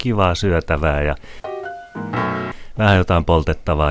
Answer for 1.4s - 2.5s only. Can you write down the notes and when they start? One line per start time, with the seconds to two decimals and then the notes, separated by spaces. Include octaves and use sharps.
1.44 F#4 G4 D#5
1.63 F5 F#6
1.95 G#2 E3 A#3
2.13 B1 F#2 F#3 A3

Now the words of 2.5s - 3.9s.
vähän jotain poltettavaa